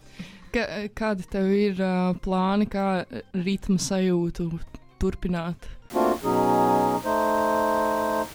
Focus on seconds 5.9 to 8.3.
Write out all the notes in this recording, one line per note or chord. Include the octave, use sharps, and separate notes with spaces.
A3 A#3 C4 D4 F4 F#4
B2 F#3 C#4 D#4 G#4
A3 D#4 C5